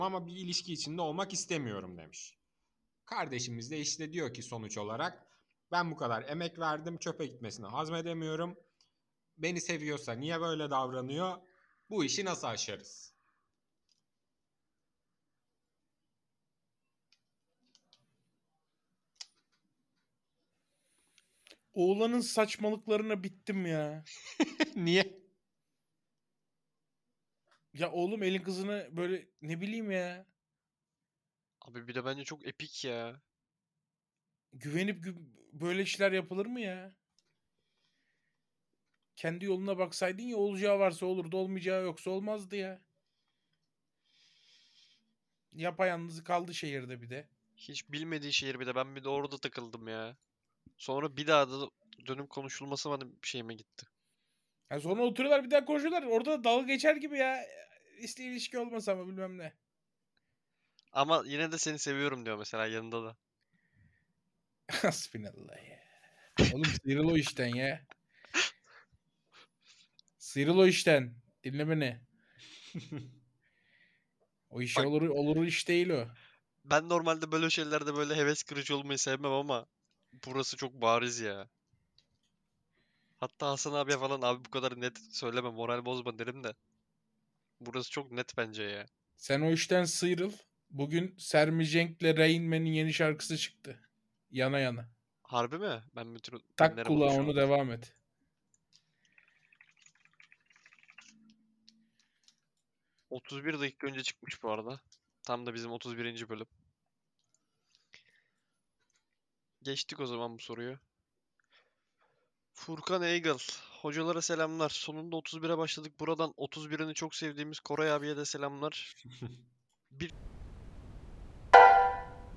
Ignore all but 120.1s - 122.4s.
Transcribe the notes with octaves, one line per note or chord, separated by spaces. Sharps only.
B4 F5 G5 A5 B5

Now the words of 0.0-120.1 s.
ama bir ilişki içinde olmak istemiyorum demiş. Kardeşimiz de işte diyor ki sonuç olarak ben bu kadar emek verdim çöpe gitmesini hazmedemiyorum. Beni seviyorsa niye böyle davranıyor? Bu işi nasıl aşarız? Oğlanın saçmalıklarına bittim ya. niye? Ya oğlum elin kızını böyle ne bileyim ya. Abi bir de bence çok epik ya. Güvenip gü- böyle işler yapılır mı ya? Kendi yoluna baksaydın ya olacağı varsa olurdu olmayacağı yoksa olmazdı ya. Yapayalnız kaldı şehirde bir de. Hiç bilmediği şehir bir de ben bir de orada takıldım ya. Sonra bir daha da dönüp konuşulması bir şeyime gitti. Ya sonra oturuyorlar bir daha konuşuyorlar. Orada da dalga geçer gibi ya. İşte ilişki olmasa ama bilmem ne. Ama yine de seni seviyorum diyor mesela yanında da. Hasbinallah ya. Oğlum sıyrıl o işten ya. Sıyrıl o işten. Dinle beni. O iş Bak- olur olur iş değil o. Ben normalde böyle şeylerde böyle heves kırıcı olmayı sevmem ama burası çok bariz ya. Hatta Hasan abiye falan abi bu kadar net söyleme moral bozma derim de. Burası çok net bence ya. Sen o işten sıyrıl. Bugün Sermi Cenk'le Rain Man'in yeni şarkısı çıktı. Yana yana. Harbi mi? Ben bütün Tak an. onu devam et. 31 dakika önce çıkmış bu arada. Tam da bizim 31. bölüm. Geçtik o zaman bu soruyu. Furkan Eygıl. Hocalara selamlar. Sonunda 31'e başladık. Buradan 31'ini çok sevdiğimiz Koray abiye de selamlar. Bir